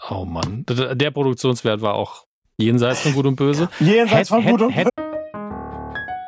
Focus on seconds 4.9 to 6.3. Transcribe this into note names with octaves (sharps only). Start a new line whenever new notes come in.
D#4
D#5
G#3
D1
D1
G#6
F#5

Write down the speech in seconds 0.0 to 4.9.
Oh Mann, der Produktionswert war auch Jenseits von Gut und Böse. Jenseits von Gut und Böse.